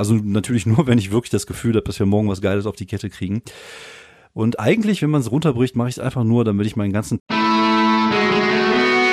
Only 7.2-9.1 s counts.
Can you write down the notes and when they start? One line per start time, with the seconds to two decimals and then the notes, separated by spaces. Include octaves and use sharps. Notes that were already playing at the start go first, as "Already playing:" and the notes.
7.30 A3 E4
8.11 G#3 F#4
8.31 G#3
8.51 A3
8.72 B3